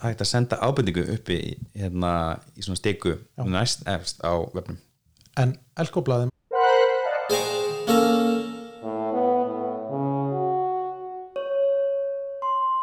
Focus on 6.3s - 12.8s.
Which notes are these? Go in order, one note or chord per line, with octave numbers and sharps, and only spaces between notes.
A#4 C5 F#5 B5 F#6
D5 D#5 F5 F#5 A5
G#4 C5 G5 A5 A#5 C#6
A#3 C#4 A4 A5 A#5
A2
B3
A2
C#3
F#4
C#5
C6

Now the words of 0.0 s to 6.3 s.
hægt að senda ábendingu uppi hérna í svona stiku næst efst á vefnum. En Elko-blaðið